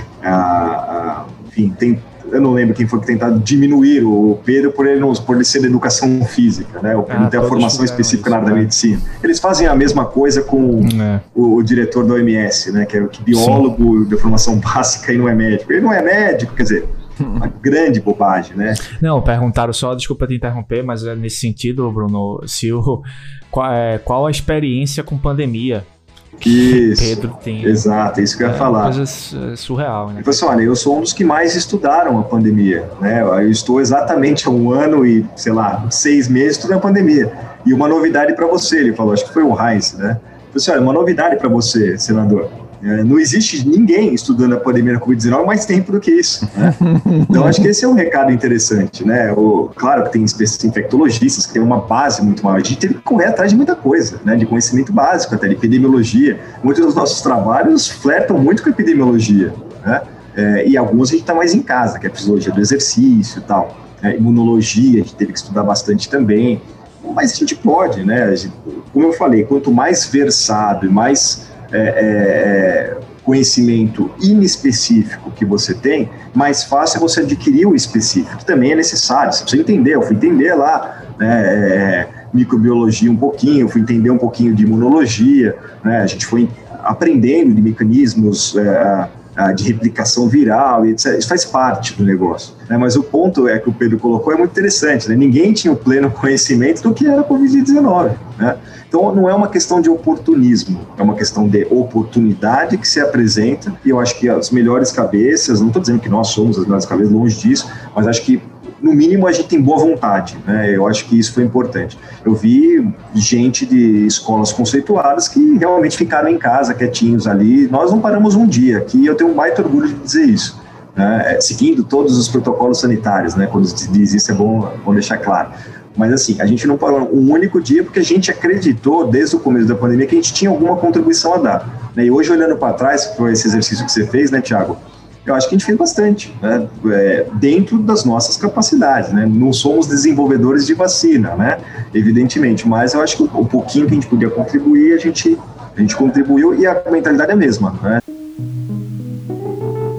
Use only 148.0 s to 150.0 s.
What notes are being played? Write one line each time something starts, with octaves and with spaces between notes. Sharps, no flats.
D#4
B2
G#3
B3
D#4 F#4
G4
G#4
B2 A4
A4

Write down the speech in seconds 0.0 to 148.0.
ah, ah, enfim, tem, eu não lembro quem foi que tentou diminuir o Pedro por ele não por ele ser da educação física, né? Ah, não ter a formação específica na área da né? medicina. Eles fazem a mesma coisa com é. o, o, diretor da OMS, né? Que é que biólogo Sim. de formação básica e não é médico. Ele não é médico, quer dizer, uma grande bobagem, né? Não, perguntaram só, desculpa te interromper, mas é nesse sentido, Bruno, se o, qual, é, qual a experiência com pandemia? Isso. Pedro tem. Exato, é isso que eu ia é, falar. Coisa surreal, né? Ele falou assim: olha, eu sou um dos que mais estudaram a pandemia, né? Eu estou exatamente há um ano e, sei lá, seis meses estudando a pandemia. E uma novidade para você, ele falou, acho que foi o Heinz, né? Ele falou assim: olha, uma novidade para você, senador. É, não existe ninguém estudando a pandemia da Covid-19 mais tempo do que isso. Né? Então, acho que esse é um recado interessante. Né? O, claro que tem infectologistas que têm uma base muito maior. A gente teve que correr atrás de muita coisa, né? de conhecimento básico, até de epidemiologia. Muitos dos nossos trabalhos flertam muito com a epidemiologia. Né? É, e alguns a gente está mais em casa, que é a fisiologia do exercício e tal. É, imunologia, a gente teve que estudar bastante também. Mas a gente pode, né? Gente, como eu falei, quanto mais versado e mais é, é, é, conhecimento inespecífico que você tem, mais fácil é você adquirir o específico, que também é necessário. Você precisa entender, eu fui entender lá, né, é, microbiologia um pouquinho, fui entender um pouquinho de imunologia, né? A gente foi aprendendo de mecanismos é, de replicação viral, etc. Isso faz parte do negócio. Né? Mas o ponto é que o Pedro colocou é muito interessante. Né? Ninguém tinha o pleno conhecimento do que era a Covid-19. Né? Então, não é uma questão de oportunismo, é uma questão de oportunidade que se apresenta. E eu acho que as melhores cabeças, não estou dizendo que nós somos as melhores cabeças, longe disso, mas acho que no mínimo a gente tem boa vontade, né? Eu acho que isso foi importante. Eu vi gente de escolas conceituadas que realmente ficaram em casa quietinhos ali. Nós não paramos um dia aqui, eu tenho um baita orgulho de dizer isso. Né? É, seguindo todos os protocolos sanitários, né? Quando diz isso é bom, bom deixar claro. Mas assim, a gente não parou um único dia porque a gente acreditou desde o começo da pandemia que a gente tinha alguma contribuição a dar. Né? E hoje, olhando para trás, foi esse exercício que você fez, né, Tiago? eu acho que a gente fez bastante, né? é, dentro das nossas capacidades, né? Não somos desenvolvedores de vacina, né? Evidentemente, mas eu acho que o pouquinho que a gente podia contribuir, a gente, a gente contribuiu e a mentalidade é a mesma, né?